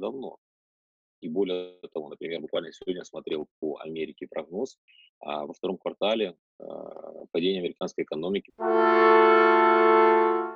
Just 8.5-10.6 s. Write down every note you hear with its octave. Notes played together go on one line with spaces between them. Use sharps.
A3 F4 F#4 A4